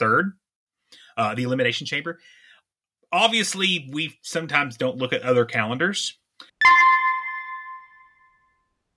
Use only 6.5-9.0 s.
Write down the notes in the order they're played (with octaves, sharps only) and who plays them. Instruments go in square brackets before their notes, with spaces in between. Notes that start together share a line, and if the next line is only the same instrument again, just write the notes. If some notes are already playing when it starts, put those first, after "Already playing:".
[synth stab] C6 A6